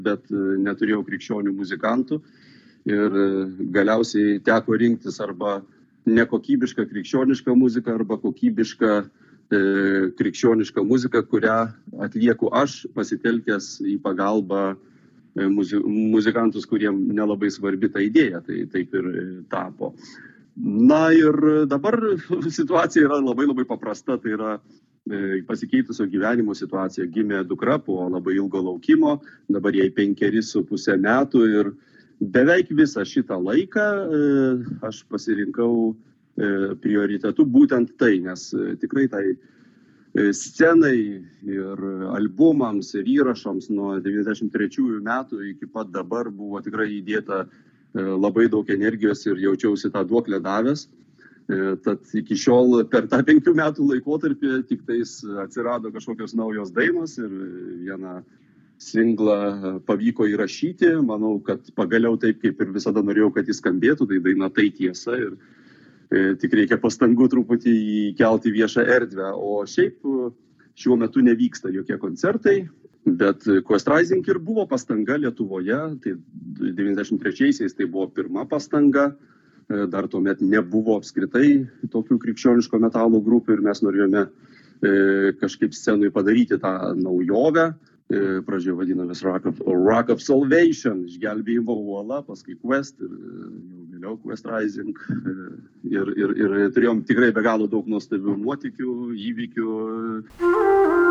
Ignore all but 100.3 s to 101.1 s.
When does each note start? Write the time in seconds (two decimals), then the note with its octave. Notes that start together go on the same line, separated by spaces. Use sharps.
100.40 F4
100.54 A4
100.61 G4
100.85 D#4
100.91 F4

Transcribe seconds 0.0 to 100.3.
bet neturėjau krikščionių muzikantų. Ir galiausiai teko rinktis arba nekokybišką krikščionišką muziką arba kokybišką e, krikščionišką muziką, kurią atlieku aš pasitelkęs į pagalbą e, muzi muzikantus, kuriem nelabai svarbi ta idėja, tai taip ir e, tapo. Na ir dabar situacija yra labai labai paprasta, tai yra e, pasikeitusio gyvenimo situacija. Gimė dukra po labai ilgo laukimo, dabar jai penkeri su pusę metų ir beveik visą šitą laiką e, aš pasirinkau e, prioritetu būtent tai, nes e, tikrai tai e, scenai ir albumams ir įrašams nuo 93 metų iki pat dabar buvo tikrai įdėta e, labai daug energijos ir jaučiausi tą duoklę davęs. E, Tad iki šiol per tą penkių metų laikotarpį tik tais atsirado kažkokios naujos dainos ir vieną singlą pavyko įrašyti. Manau, kad pagaliau taip, kaip ir visada norėjau, kad jis skambėtų, tai daina tai tiesa ir e, tik reikia pastangų truputį įkelti viešą erdvę. O šiaip e, šiuo metu nevyksta jokie koncertai, bet Quest Rising ir buvo pastanga Lietuvoje, tai 93-aisiais tai buvo pirma pastanga, E, dar tuomet nebuvo apskritai tokių krikščioniško metalo grupių ir mes norėjome e, kažkaip scenui padaryti tą naujovę. E, Pradžioje vadinamės Rock of, Rock of Salvation, išgelbėjimo uola, paskui Quest ir e, jau vėliau Quest Rising. E, Ir, ir, ir turėjom tikrai be galo daug nuostabių nuotikių, įvykių.